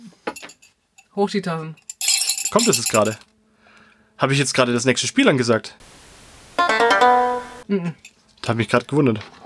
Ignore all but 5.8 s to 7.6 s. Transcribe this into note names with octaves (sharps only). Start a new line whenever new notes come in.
F4
A3
A#3
G3
B3